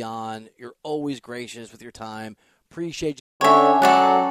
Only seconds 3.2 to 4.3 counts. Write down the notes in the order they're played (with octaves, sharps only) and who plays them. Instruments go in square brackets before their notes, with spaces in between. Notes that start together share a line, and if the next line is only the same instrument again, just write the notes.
[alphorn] D3 [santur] C#4 G5 [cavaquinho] C#5 E5
[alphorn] F#3 [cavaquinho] A4 D5 F#5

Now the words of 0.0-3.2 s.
on. You're always gracious with your time. Appreciate